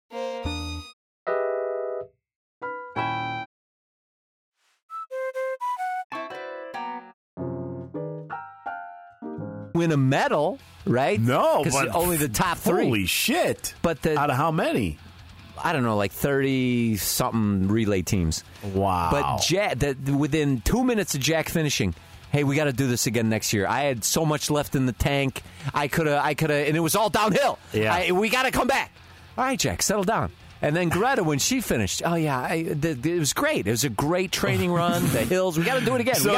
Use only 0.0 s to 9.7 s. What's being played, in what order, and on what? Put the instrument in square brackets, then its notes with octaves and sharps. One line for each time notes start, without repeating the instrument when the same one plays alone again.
[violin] A#3 C5
[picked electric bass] E2 D4 [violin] D#6
[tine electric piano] G4 G#4 B4 D#5 E5
[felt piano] B4 B5 F6
[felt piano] D#1 G#5 [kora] C#4 E4 E5 [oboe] G5
[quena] E6
C5
C5
B5
F#5
[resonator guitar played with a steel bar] C4 E4 [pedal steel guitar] A5 C#6
[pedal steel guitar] E4 C5 D5 [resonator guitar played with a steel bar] F#4 B4
[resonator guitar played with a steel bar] F#3 A#3 G5 [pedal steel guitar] B3 A#5
[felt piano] F#2 C3 F3
D#3 G#4 B4 D5
G5 A#5 E6 F6
F5 G5 A5 F6 F#6
A#3 D#4 G4
A1 G#2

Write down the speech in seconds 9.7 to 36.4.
win a medal, right? no, because but only the top three. Holy shit. But the- Out of how many? I don't know, like thirty something relay teams. Wow. But Jack, the, within two minutes of Jack finishing, hey, we got to do this again next year. I had so much left in the tank. I could have, I could have, and it was all downhill. Yeah. I, we got to come back. All right, Jack, settle down. And then Greta, when she finished, oh yeah, I, the, the- it was great. It was a great training run. The hills, we got to do it again. So